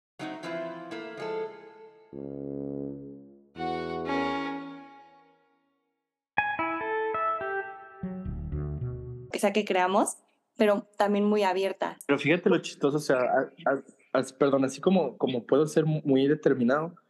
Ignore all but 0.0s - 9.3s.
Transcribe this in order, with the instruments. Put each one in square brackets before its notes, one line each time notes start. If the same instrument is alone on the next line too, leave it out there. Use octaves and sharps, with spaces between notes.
[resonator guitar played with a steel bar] F#3 A3 C4 D#4 F4 F#4
E3 F3 C4 E4 F4 B4
A3 A#3 E4
F3 G#3 A4
[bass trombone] C#2
[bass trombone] E2 [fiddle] F#4 F#5
[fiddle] C#4 A#4
[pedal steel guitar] G#5
E4
A4
E5
G4
[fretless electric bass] F#3
D1
D2
B2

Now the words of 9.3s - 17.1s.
que sea que creamos, pero también muy abierta. Pero fíjate lo chistoso, o sea, perdón, así como, como puedo ser muy determinado,